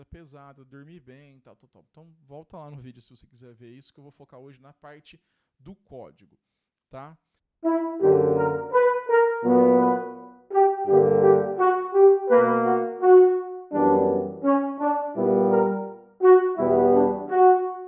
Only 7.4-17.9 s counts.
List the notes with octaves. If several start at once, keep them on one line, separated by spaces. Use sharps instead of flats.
E4
F#2 D3 A#3 G4
A#4
B4
A#4
A#2 F#3 B3
B4
G4
G2 D3 A#3 G4
G4
F#4
G4
B2 A#3 B4
F#4
F#4
F#2 E3 G3 B3 D4
C#4
D4
A#2 G3 B3 E4
A#4
F#4
E2 B2 G3 B3 E4
D4
F#4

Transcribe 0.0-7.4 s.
pesada, dormir bem, tal, tal, tal. Então volta lá no vídeo se você quiser ver isso, que eu vou focar hoje na parte do código, tá?